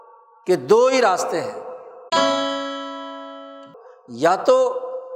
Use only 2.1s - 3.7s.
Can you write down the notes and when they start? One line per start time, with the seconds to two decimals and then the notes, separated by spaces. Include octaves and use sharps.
2.12 C#4 E4